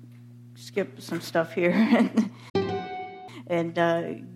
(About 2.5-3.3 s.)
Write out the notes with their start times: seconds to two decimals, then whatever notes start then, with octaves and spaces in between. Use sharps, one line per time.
2.55 G4
2.62 C5
2.69 F#5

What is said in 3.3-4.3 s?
and uh,